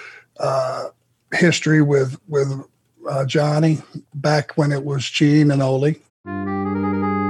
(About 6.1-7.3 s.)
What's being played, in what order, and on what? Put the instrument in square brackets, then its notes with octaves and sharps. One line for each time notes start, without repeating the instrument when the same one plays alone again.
[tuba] G2 [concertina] F4
[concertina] G4
G#4
A#4
G#4
A#4
G#4